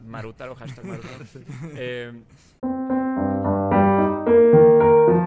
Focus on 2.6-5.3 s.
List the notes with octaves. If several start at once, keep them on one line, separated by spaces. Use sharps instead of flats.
C4
C4
G2
G2
G3
D#4
A#3
D#3
A#4
F3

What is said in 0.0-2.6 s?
Marutaro, hashtag Marutaro. Eh,